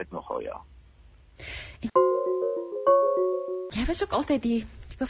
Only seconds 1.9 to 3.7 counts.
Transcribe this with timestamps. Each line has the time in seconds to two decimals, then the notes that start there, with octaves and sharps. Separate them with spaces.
1.96 F#4 C5 C6
2.11 A#4 C#5
2.26 F#4
2.42 A#4 C#5
2.56 F4
2.72 G#4 C5
2.87 F4 C#5 C#6
3.02 G#4 C5
3.17 F#4
3.32 C5
3.48 F#4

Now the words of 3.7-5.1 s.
jy was ook altyd die tipe